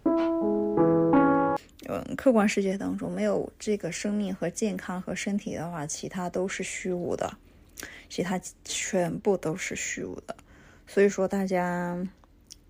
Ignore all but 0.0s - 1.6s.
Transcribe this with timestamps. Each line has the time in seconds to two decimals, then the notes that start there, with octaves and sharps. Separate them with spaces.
0.06 E4
0.41 G#3
0.77 E3
1.13 C#4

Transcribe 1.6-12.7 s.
嗯，客观世界当中，没有这个生命和健康和身体的话，其他都是虚无的，其他全部都是虚无的。所以说，大家，